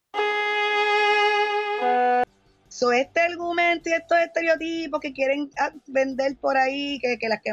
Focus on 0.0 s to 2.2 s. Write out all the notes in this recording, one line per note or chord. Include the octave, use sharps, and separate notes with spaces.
G#4
B3